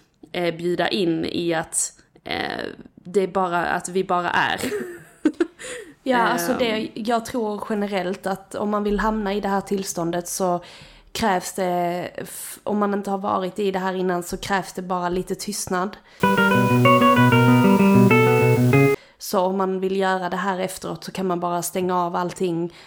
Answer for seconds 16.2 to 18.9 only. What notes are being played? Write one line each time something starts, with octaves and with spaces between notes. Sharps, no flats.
G3 B4
G3 A#4
B2 B4
B2
B3 C#5
B3 C#5
B2 B4
B2 A#4
B3
G3
G3
B2
B2 A4
B3
B2
B2
C#3 G#4